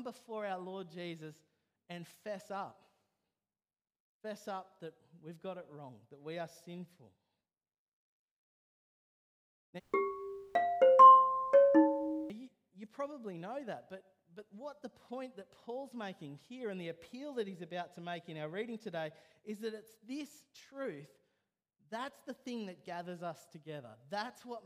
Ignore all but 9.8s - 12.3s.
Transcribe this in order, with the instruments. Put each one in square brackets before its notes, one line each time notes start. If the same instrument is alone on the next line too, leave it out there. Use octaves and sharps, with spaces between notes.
[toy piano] G4
F5
C5
C6
C#5
D#4